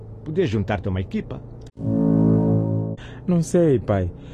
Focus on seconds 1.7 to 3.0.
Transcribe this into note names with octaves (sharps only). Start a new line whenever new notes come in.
A1